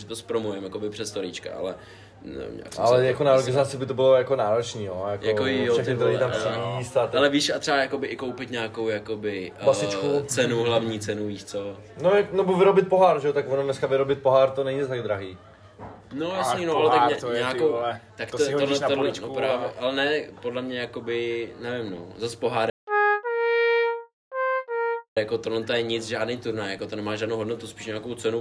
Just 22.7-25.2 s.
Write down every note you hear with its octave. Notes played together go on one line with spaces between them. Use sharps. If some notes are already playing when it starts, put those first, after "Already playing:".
G#4
A#4
C5
A#4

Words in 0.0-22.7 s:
že to zpromujeme jakoby přes storíčka, ale nevím, jsem se Ale jako na organizaci by to bylo jako náročný, jo. Jako, jako jo, všechny ty vole, tam no. přijíst a ty... Ale víš, a třeba jakoby i koupit nějakou jakoby Basičku. Uh, cenu, hlavní cenu, víš co? No, jak, nebo vyrobit pohár, že jo, tak ono dneska vyrobit pohár to není tak drahý. No A jasný, no, ale tak ně, to je, nějakou, vole, tak to to, si tohle, hodíš na poličku no právě, ale ne, podle mě jakoby, nevím no, zase pohár,